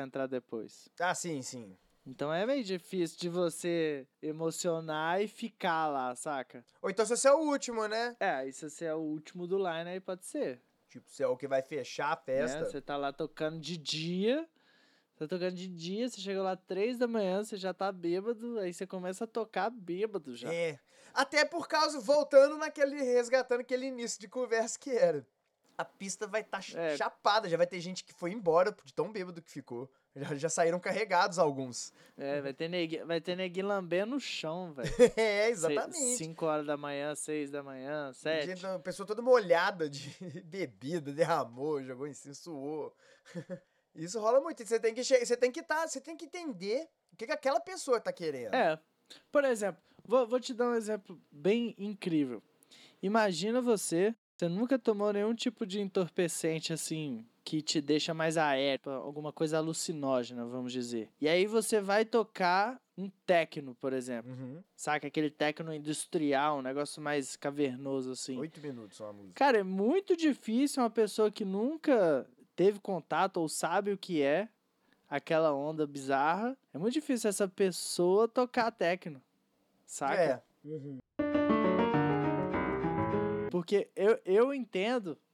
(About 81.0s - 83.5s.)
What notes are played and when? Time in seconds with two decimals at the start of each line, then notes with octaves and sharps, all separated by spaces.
81.19 D4
81.34 D4
81.49 A3
81.64 F#3
81.79 A#3
81.94 D3
82.09 G#4
82.24 D#4
82.38 F#3
82.54 C2
82.68 C3
82.83 E3
82.98 A2
83.12 G#3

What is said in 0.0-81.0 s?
entrar depois. Ah, sim, sim. Então é meio difícil de você emocionar e ficar lá, saca? Ou então se você é o último, né? É, aí se você é o último do line, aí pode ser. Tipo, você é o que vai fechar a né? festa. Você tá lá tocando de dia, tá tocando de dia, você chega lá três da manhã, você já tá bêbado, aí você começa a tocar bêbado já. É. Até por causa, voltando naquele, resgatando aquele início de conversa que era. A pista vai estar É. chapada, já vai ter gente que foi embora de tão bêbado que ficou. Já, já saíram carregados alguns. É, vai ter neguinho, vai ter neguinho lambendo no chão, velho. é, exatamente. 5 horas da manhã, 6 da manhã, 7. Gente, a pessoa toda molhada de bebida, derramou, jogou em cima, suou. Isso rola muito. Você tem que você tem que tá, você tem que entender o que, que aquela pessoa tá querendo. É. Por exemplo, vou, vou te dar um exemplo bem incrível. Imagina você, você nunca tomou nenhum tipo de entorpecente assim que te deixa mais aéreo, alguma coisa alucinógena, vamos dizer. E aí você vai tocar um techno, por exemplo. Uhum. Saca aquele techno industrial, um negócio mais cavernoso assim. Oito minutos uma música. Cara, é muito difícil uma pessoa que nunca teve contato ou sabe o que é aquela onda bizarra. É muito difícil essa pessoa tocar techno. Saca? É. Uhum.